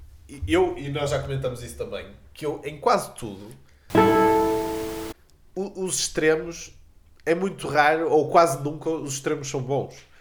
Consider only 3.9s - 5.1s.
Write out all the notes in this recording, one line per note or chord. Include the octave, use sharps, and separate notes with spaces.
E4 A4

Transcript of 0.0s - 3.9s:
Eu, e nós já comentamos isso também, que eu, em quase tudo,